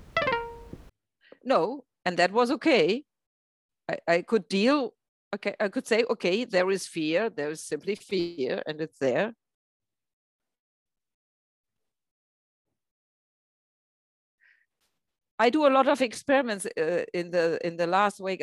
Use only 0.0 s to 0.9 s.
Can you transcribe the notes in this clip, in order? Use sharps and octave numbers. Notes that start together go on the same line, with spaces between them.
E5
D5
C5
A#4